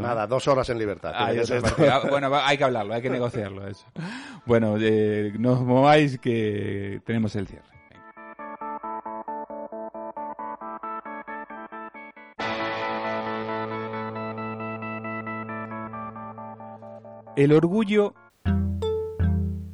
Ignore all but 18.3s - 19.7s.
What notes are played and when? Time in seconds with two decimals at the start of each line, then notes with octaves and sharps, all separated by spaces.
18.46 F2 E3 G3
18.82 A4
19.20 F2 E3 G3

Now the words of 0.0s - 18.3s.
¿no? Nada, dos horas en libertad. Ah, hay otro partido. Ah, Bueno, hay que hablarlo, hay que negociarlo eso. Bueno, eh, no os mováis que tenemos el cierre. El orgullo